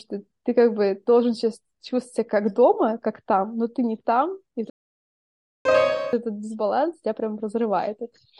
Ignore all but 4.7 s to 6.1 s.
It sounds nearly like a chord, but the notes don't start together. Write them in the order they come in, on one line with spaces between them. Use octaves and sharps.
C5 D#5 D#6 C#5